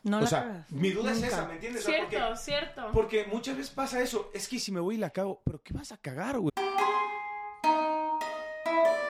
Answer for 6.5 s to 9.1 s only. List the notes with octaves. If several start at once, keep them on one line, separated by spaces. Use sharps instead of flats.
G4
G#4 G#5 C6
D#4
D#5
E4
D5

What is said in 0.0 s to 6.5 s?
No o la sea, cagas. mi duda es esa, ¿me entiendes? O sea, Cierto, porque- cierto. Porque muchas veces pasa eso. Es que si me voy y la cago, ¿pero qué vas a cagar, güey?